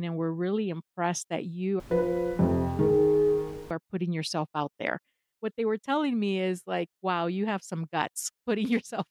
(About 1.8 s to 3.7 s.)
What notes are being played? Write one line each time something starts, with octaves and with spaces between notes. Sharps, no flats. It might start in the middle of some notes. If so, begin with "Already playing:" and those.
F3 B4
F2 C3
D#3 G#4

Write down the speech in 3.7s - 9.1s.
are putting yourself out there. What they were telling me is like, wow, you have some guts putting yourself